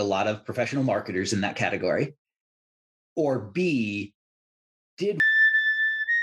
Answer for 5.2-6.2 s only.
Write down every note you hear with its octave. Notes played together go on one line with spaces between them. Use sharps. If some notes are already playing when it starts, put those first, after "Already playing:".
Already playing: A6
A6
A#6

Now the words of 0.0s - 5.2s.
lot of professional marketers in that category. Or B, did